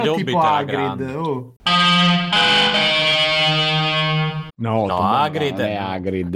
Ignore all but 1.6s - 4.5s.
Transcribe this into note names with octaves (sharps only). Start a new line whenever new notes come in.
F3
G#3 B4
D#3 D#5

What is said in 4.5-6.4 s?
No, No, è Hagrid